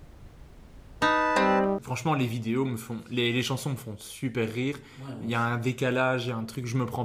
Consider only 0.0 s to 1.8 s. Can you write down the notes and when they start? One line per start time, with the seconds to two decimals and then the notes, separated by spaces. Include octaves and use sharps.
1.02 D#4 B4 A5
1.36 G3 C4